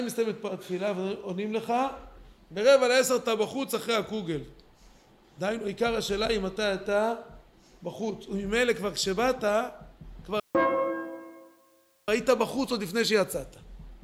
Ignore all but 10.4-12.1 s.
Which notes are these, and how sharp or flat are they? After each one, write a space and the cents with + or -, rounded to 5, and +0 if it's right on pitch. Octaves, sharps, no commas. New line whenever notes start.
E4 +0 C5 +45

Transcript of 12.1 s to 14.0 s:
היית בחוץ עוד לפני שיצאת.